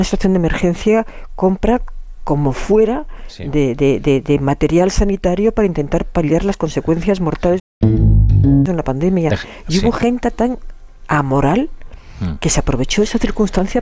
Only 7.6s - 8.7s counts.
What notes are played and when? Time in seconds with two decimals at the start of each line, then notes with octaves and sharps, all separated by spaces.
7.83 A2
7.97 G#1
8.29 G1
8.44 C#3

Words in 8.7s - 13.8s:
de una pandemia. y hubo gente tan amoral mm. que se aprovechó de esa circunstancia